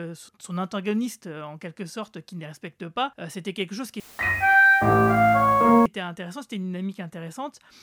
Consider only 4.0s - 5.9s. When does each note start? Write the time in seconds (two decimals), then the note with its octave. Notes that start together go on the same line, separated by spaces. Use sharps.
4.19 A#6 B6 D#7
4.42 G5
4.81 A1 G4
5.09 F5
5.34 C#5
5.61 A#3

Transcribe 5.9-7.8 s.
était intéressant, c'était une dynamique intéressante.